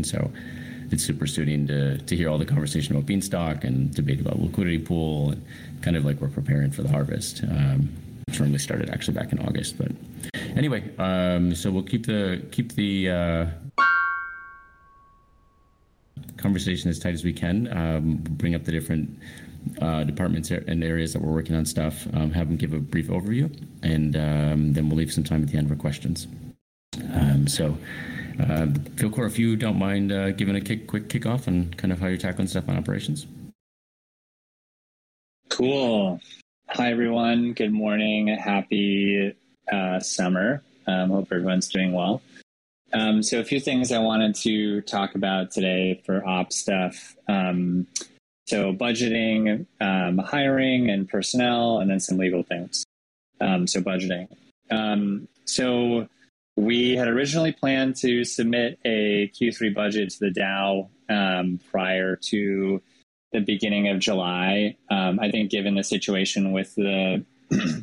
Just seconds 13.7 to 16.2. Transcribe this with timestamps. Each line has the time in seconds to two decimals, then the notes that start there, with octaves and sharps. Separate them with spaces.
13.78 C#6 F6 G6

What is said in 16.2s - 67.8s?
conversation as tight as we can. Um, bring up the different uh, departments and areas that we're working on stuff. Um, have them give a brief overview, and um, then we'll leave some time at the end for questions. Um, so uh, Philcor, if you don't mind uh, giving a kick, quick kickoff and kind of how you're tackling stuff on operations. Cool. Hi, everyone. Good morning. Happy uh, summer. Um, hope everyone's doing well. Um, so, a few things I wanted to talk about today for op stuff. Um, so, budgeting, um, hiring, and personnel, and then some legal things. Um, so, budgeting. Um, so, we had originally planned to submit a Q3 budget to the DAO um, prior to the beginning of July. Um, I think, given the situation with the